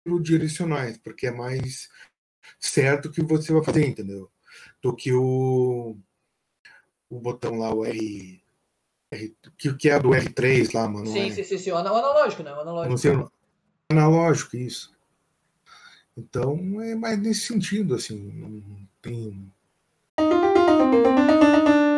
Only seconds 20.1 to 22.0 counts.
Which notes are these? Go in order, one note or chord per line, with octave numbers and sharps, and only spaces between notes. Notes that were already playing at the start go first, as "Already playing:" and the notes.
D#4
F4
G4
F4
D#4
C4
A#3
C4
D4
D#4
D4
D#4
D4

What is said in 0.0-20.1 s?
direcionais, porque é mais certo que você vai fazer, entendeu? Do que o o botão lá, o R. R que, que é do R3 lá, mano. Sim, sim, sim, sim, o analógico, né? O analógico. Não sei, analógico, isso. Então, é mais nesse sentido, assim, não tem...